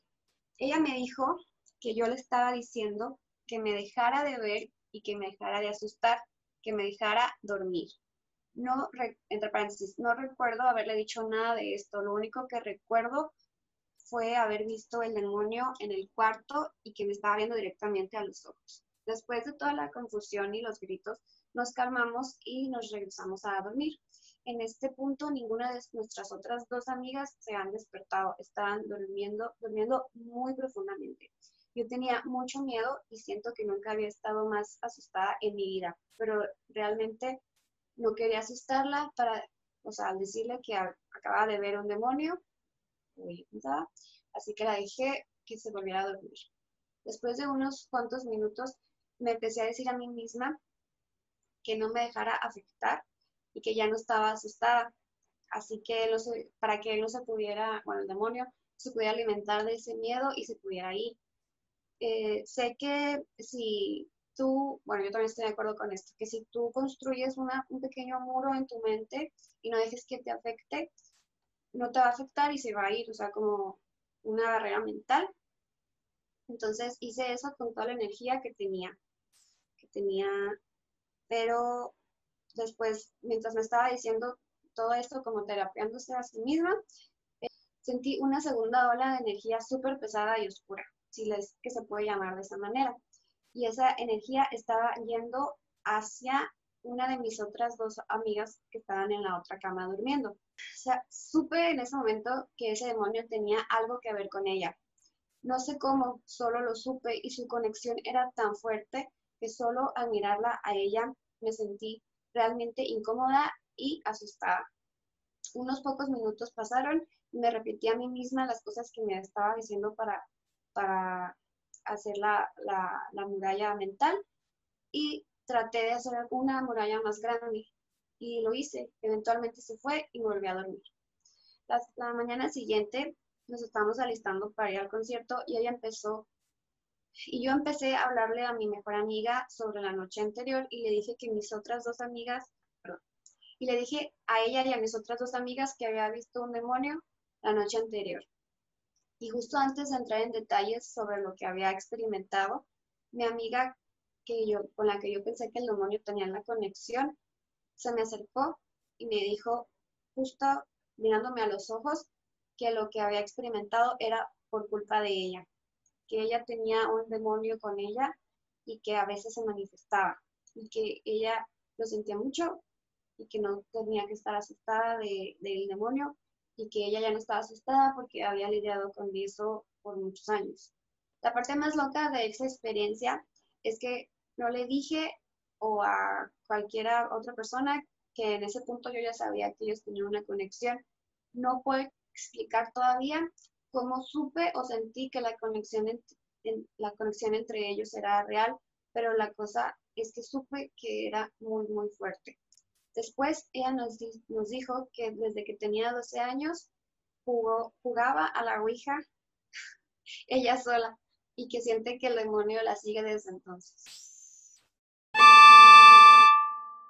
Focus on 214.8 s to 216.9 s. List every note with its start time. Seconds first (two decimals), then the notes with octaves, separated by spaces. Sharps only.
215.16 A5 D6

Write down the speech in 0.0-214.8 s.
Ella me dijo que yo le estaba diciendo que me dejara de ver y que me dejara de asustar, que me dejara dormir. No, entre paréntesis, no recuerdo haberle dicho nada de esto. Lo único que recuerdo fue haber visto el demonio en el cuarto y que me estaba viendo directamente a los ojos. Después de toda la confusión y los gritos, nos calmamos y nos regresamos a dormir. En este punto, ninguna de nuestras otras dos amigas se han despertado, estaban durmiendo, durmiendo muy profundamente. Yo tenía mucho miedo y siento que nunca había estado más asustada en mi vida, pero realmente no quería asustarla para, o sea, al decirle que acababa de ver un demonio, así que la dejé que se volviera a dormir. Después de unos cuantos minutos me empecé a decir a mí misma que no me dejara afectar y que ya no estaba asustada. Así que para que él no se pudiera, bueno, el demonio se pudiera alimentar de ese miedo y se pudiera ir. Eh, sé que si tú, bueno, yo también estoy de acuerdo con esto, que si tú construyes un pequeño muro en tu mente y no dejes que te afecte, no te va a afectar y se va a ir, o sea, como una barrera mental. Entonces hice eso con toda la energía que tenía, que tenía, pero después, mientras me estaba diciendo todo esto, como terapiándose a sí misma, eh, sentí una segunda ola de energía súper pesada y oscura, si es que se puede llamar de esa manera y esa energía estaba yendo hacia una de mis otras dos amigas que estaban en la otra cama durmiendo. O sea, supe en ese momento que ese demonio tenía algo que ver con ella. No sé cómo, solo lo supe y su conexión era tan fuerte que solo al mirarla a ella me sentí realmente incómoda y asustada. Unos pocos minutos pasaron y me repetí a mí misma las cosas que me estaba diciendo para, para hacer la, la, muralla mental y traté de hacer una muralla más grande. y lo hice. Eventualmente se fue y volví a dormir. La, mañana siguiente nos estábamos alistando para ir al concierto y ella empezó, y yo empecé a hablarle a mi mejor amiga sobre la noche anterior y le dije que mis otras dos amigas, y le dije a ella y a mis otras dos amigas que había visto un demonio la noche anterior. Y justo antes de entrar en detalles sobre lo que había experimentado, mi amiga con la que yo pensé que el demonio tenía la conexión, se me acercó y me dijo, justo mirándome a los ojos, que lo que había experimentado era por culpa de ella, que ella tenía un demonio con ella y que a veces se manifestaba y que ella lo sentía mucho y que no tenía que estar asustada de, del demonio y que ella ya no estaba asustada porque había lidiado con eso por muchos años. La parte más loca de esa experiencia es que no le dije o a cualquiera otra persona que en ese punto yo ya sabía que ellos tenían una conexión. No puedo explicar todavía cómo supe o sentí que la conexión, en, la conexión entre ellos era real, pero la cosa es que supe que era muy, muy fuerte. Después ella nos, nos dijo que desde que tenía 12 años jugó, jugaba a la Ouija ella sola y que siente que el demonio la sigue desde entonces.